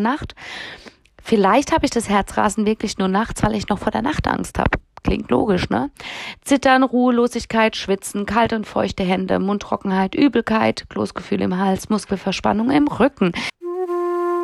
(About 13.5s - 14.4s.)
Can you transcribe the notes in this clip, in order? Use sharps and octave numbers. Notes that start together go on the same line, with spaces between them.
F4
F#4
F4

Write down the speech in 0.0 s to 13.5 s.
Nacht. Vielleicht habe ich das Herzrasen wirklich nur nachts, weil ich noch vor der Nachtangst habe. Klingt logisch, ne? Zittern, Ruhelosigkeit, Schwitzen, kalte und feuchte Hände, Mundtrockenheit, Übelkeit, Kloßgefühl im Hals, Muskelverspannung im Rücken.